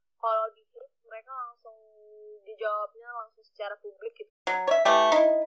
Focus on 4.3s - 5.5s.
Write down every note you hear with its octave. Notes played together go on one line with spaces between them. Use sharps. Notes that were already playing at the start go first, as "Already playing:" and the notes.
F#3
C#5 E5
E3 A3 G4
D#4 E4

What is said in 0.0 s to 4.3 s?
kalau di mereka langsung dijawabnya langsung secara publik gitu.